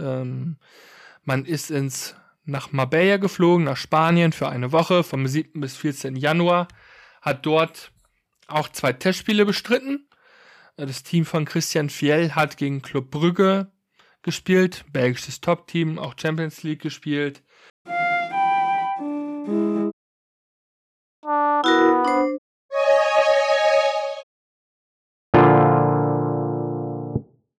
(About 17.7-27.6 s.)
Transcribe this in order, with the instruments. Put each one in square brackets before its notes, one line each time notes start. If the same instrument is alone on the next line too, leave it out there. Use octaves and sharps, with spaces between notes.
[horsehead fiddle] F5
G5 B5
D4
G#3 E4
[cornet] D4
[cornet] B3 [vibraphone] E4 F#4 A#4
[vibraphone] D4 C5
[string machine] C#5 D#5 G#5
[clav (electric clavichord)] A#2 D3 F3 E4 F4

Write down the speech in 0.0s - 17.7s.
Ähm, man ist ins, nach Marbella geflogen, nach Spanien für eine Woche vom 7. bis 14. Januar, hat dort auch zwei Testspiele bestritten. Das Team von Christian Fiel hat gegen Club Brügge gespielt, belgisches Top-Team, auch Champions League gespielt